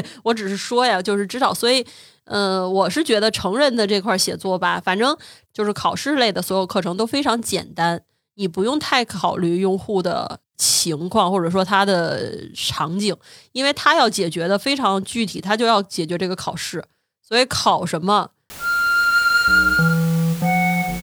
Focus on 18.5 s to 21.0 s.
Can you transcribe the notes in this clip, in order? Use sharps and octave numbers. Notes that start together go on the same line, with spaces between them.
F6
B1
E3
F3 F#5
G1